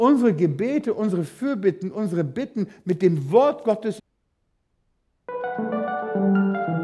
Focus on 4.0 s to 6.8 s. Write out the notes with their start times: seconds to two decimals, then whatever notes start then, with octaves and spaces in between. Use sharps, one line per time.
5.29 B4
5.44 F#5
5.58 A3
5.72 D5
5.88 F#5
6.02 A4
6.15 G3
6.35 F6
6.55 F5
6.68 E3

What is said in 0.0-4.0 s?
unsere Gebete, unsere Fürbitten, unsere Bitten mit dem Wort Gottes